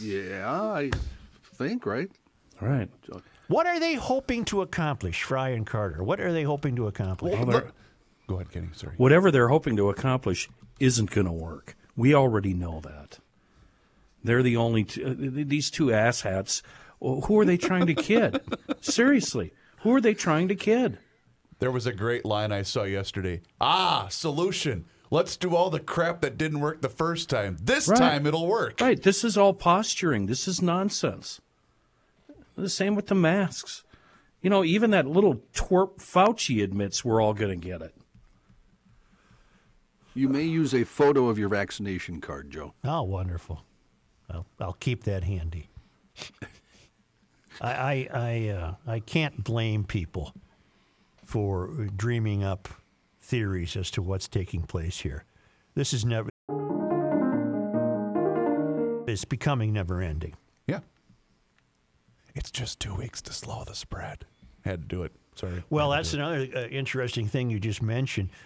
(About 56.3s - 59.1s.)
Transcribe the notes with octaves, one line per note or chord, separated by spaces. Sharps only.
D3 G#4
G#4
F3 G#3 D4
D#4
D3 F4
D#4
F3 G#3 D4
C4
A#2 D4
G#3
A#2 D#4
G#3
D#3 F4
G4
A#3 F4
D4
D#3
A#3